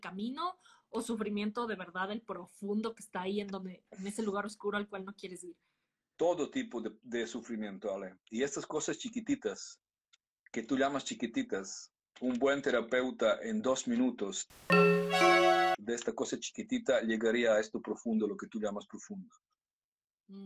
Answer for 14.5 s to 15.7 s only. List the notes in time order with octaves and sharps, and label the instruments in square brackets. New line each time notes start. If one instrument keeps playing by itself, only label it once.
[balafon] F3 G#4
[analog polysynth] C#5 E5 F#5
[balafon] F4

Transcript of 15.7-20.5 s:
de esta cosa chiquitita llegaría a esto profundo, lo que tú llamas profundo. Mm,